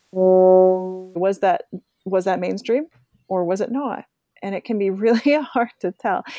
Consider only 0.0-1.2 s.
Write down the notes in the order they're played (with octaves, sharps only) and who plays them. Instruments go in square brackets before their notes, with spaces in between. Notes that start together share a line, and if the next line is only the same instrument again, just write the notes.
[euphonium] F#3